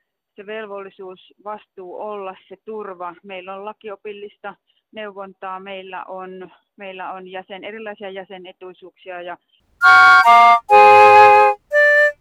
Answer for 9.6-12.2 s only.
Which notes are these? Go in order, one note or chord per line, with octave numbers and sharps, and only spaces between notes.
F#5 C#6 F6 G6
F5 A#5 D6
G#4 C5 G#5
D5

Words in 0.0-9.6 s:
se velvollisuus, vastuu olla se turva. Meillä on lakiopillista neuvontaa, meillä on, meillä on jäsen, erilaisia jäsenetuisuuksia ja